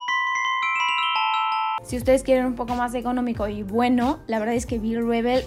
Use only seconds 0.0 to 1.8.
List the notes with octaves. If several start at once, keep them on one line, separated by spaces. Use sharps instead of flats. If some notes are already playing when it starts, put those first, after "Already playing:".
Already playing: B5
C6 B6
C6
C7
C6
E6 D7
E7
B5
F7
E6 G7
A5
E6
A5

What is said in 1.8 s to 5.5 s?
Si ustedes quieren un poco más económico y bueno, la verdad es que Bill Rebel